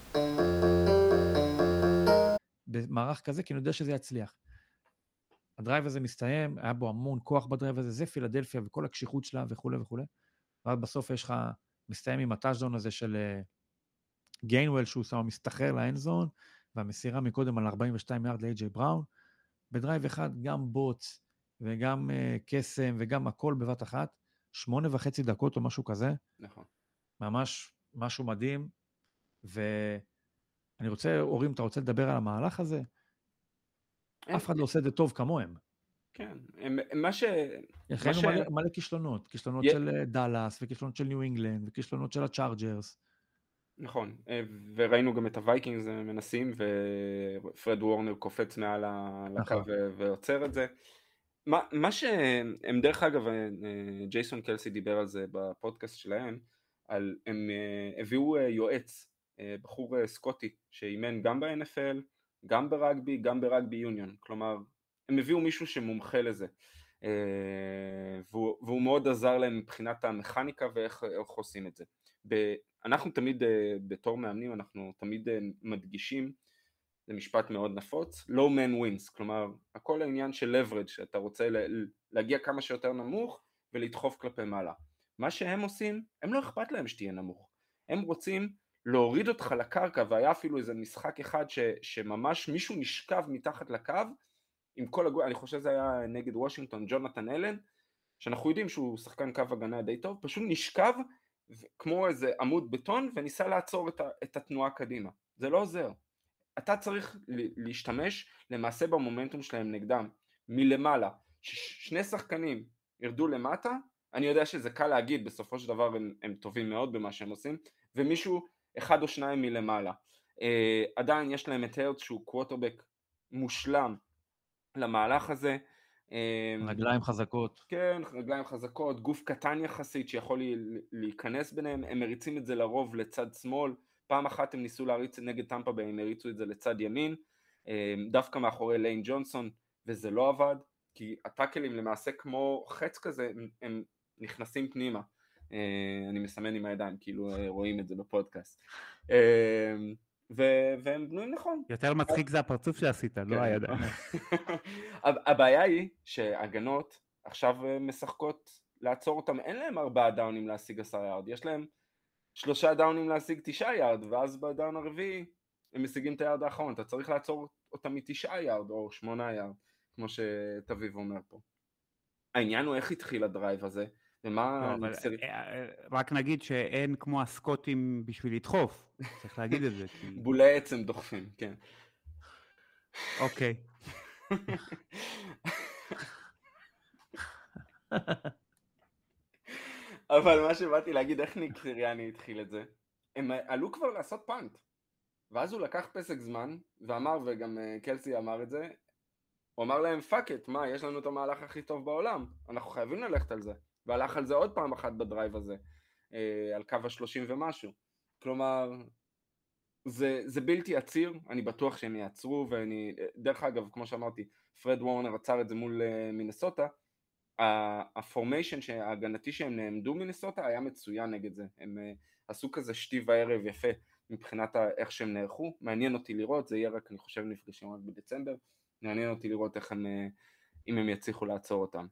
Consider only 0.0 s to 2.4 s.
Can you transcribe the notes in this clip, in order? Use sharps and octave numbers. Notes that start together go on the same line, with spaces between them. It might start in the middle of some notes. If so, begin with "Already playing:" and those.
D3
F2
F2
G3
F2
D3
F2
F2
G#3 A#4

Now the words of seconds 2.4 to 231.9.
במערך כזה, כי אני יודע שזה יצליח. ה drive הזה מסתיים, היה בו המון כוח ב drive הזה, זה פילדלפיה וכל הקשיחות שלה וכולי וכולי. ואז בסוף יש לך, מסתיים עם ה touchdown הזה של גיינוול, אה, שהוא שם מסתחרר ל end zone, והמסירה מקודם על 42 יארד לאיי-ג'יי בראון. ב drive אחד גם בוץ וגם אה, קסם וגם הכל בבת אחת. שמונה וחצי דקות או משהו כזה. נכון. ממש משהו מדהים. ואני רוצה, אורי, אתה רוצה לדבר על המהלך הזה? אף אחד לא עושה את זה טוב כמוהם. כן, הם, מה ש... יש לנו ש... מלא, מלא כישלונות, כישלונות י... של אה, דאלאס, וכישלונות של ניו אינגלנד, וכישלונות של הצ'ארג'רס. נכון, אה, וראינו גם את הווייקינגס מנסים, ופרד וורנר קופץ מעל הקו נכון. ועוצר את זה. מה, מה שהם דרך אגב, אה, ג'ייסון קלסי דיבר על זה בפודקאסט שלהם, על, הם אה, הביאו אה, יועץ, בחור סקוטי, שאימן גם ב-NFL, גם ברגבי, גם ברגבי יוניון, כלומר, הם הביאו מישהו שמומחה לזה, והוא, והוא מאוד עזר להם מבחינת המכניקה ואיך עושים את זה. אנחנו תמיד, בתור מאמנים, אנחנו תמיד מדגישים זה משפט מאוד נפוץ, low man wins, כלומר הכל העניין של leverage, שאתה רוצה להגיע כמה שיותר נמוך ולדחוף כלפי מעלה. מה שהם עושים, הם לא אכפת להם שתהיה נמוך, הם רוצים להוריד אותך לקרקע והיה אפילו איזה משחק אחד ש, שממש מישהו נשכב מתחת לקו עם כל הגול, אני חושב שזה היה נגד וושינגטון, ג'ונתן אלן, שאנחנו יודעים שהוא שחקן קו הגנה די טוב, פשוט נשכב כמו איזה עמוד בטון וניסה לעצור את, ה, את התנועה קדימה, זה לא עוזר, אתה צריך להשתמש למעשה במומנטום שלהם נגדם מלמעלה, ששני שחקנים ירדו למטה, אני יודע שזה קל להגיד, בסופו של דבר הם, הם טובים מאוד במה שהם עושים, ומישהו אחד או שניים מלמעלה. Uh, עדיין יש להם את הרץ שהוא קווטרבק מושלם למהלך הזה. אה, רגליים חזקות. כן, רגליים חזקות, גוף קטן יחסית שיכול להיכנס ביניהם, הם מריצים את זה לרוב לצד שמאל, פעם אחת הם ניסו להריץ נגד טמפה ביי, הם הריצו את זה לצד ימין, אה, דווקא מאחורי ליין ג'ונסון, וזה לא עבד, כי הטאקלים למעשה כמו חץ כזה, הם נכנסים פנימה. אה, אני מסמן עם הידיים, כאילו אה, רואים את זה בפודקאסט. ו- והם בנויים נכון. יותר מצחיק זה הפרצוף שעשית, לא כן. הידיים. הבעיה היא שהגנות עכשיו משחקות לעצור אותם, אין להם ארבעה דאונים להשיג עשרה יארד, יש להם שלושה דאונים להשיג תשעה יארד, ואז ב down הרביעי הם משיגים את היארד האחרון, אתה צריך לעצור אותם מתשעה יארד או שמונה יארד, כמו שתביב אומר פה. העניין הוא איך התחיל ה drive הזה, ומה... לא, נצר... אה, אה, רק נגיד שאין כמו הסקוטים בשביל לדחוף, צריך להגיד את זה. כי... בולי עצם דוחפים, כן. אוקיי. אבל מה שבאתי להגיד, איך ניק סיריאני התחיל את זה? הם עלו כבר לעשות punt. ואז הוא לקח פסק זמן, ואמר, וגם אה, קלסי אמר את זה, הוא אמר להם fuck it, מה, יש לנו את המהלך הכי טוב בעולם, אנחנו חייבים ללכת על זה. והלך על זה עוד פעם אחת ב drive הזה, אה, על קו השלושים ומשהו. כלומר, זה, זה בלתי עציר, אני בטוח שהם יעצרו, ואני, דרך אגב, כמו שאמרתי, פרד וורנר עצר את זה מול אה, מינסוטה, ה formation ההגנתי שהם נעמדו מינסוטה היה מצוין נגד זה, הם עשו כזה שתי וערב יפה מבחינת איך שהם נערכו, מעניין אותי לראות, זה יהיה רק אני חושב נפגשים רק בדצמבר, מעניין אותי לראות איך הם, אם הם יצליחו לעצור אותם.